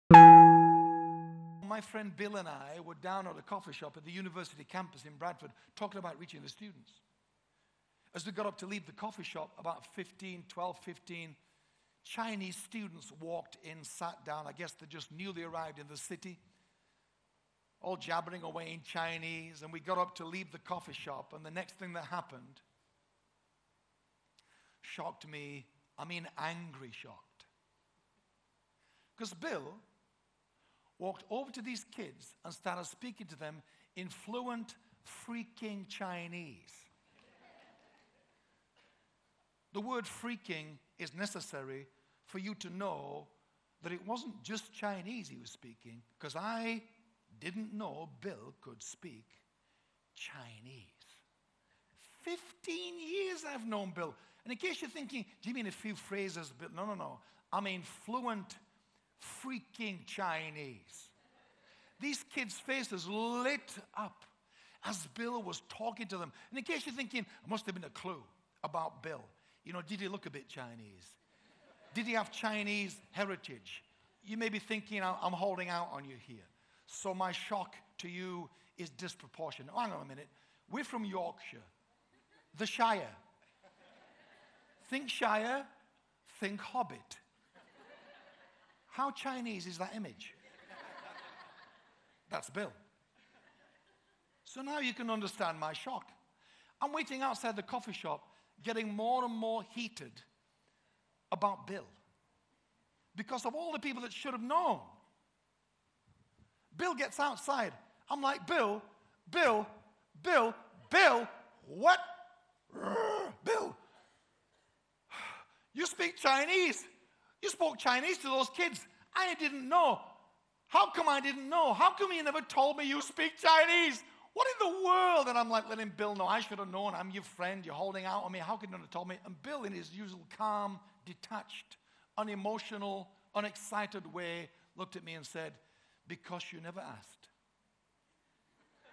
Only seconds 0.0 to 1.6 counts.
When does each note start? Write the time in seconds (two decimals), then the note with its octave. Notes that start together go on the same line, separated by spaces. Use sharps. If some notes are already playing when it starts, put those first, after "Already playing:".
0.11 E3 G#5